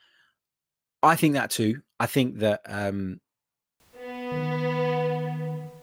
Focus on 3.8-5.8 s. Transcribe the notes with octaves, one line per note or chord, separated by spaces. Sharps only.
B3
D#3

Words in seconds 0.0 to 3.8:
I think that too. I think that, um,